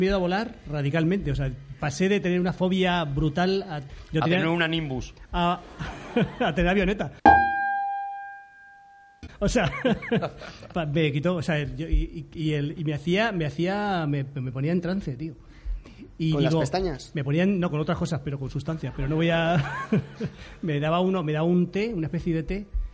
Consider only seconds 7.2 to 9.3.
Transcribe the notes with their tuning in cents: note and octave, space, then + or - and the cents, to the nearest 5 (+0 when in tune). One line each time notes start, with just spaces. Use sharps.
G5 +30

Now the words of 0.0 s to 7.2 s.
miedo a volar radicalmente. O sea, pasé de tener una fobia brutal a, yo A tenía- tener una Nimbus. a, a tener avioneta.